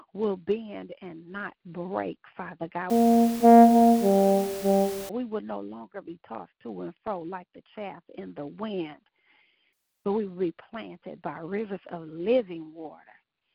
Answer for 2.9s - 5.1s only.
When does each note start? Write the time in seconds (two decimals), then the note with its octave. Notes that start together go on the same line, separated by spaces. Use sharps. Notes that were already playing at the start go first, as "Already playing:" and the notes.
Already playing: A#3
3.43 A#3
3.73 A#3
4.03 G3
4.64 G3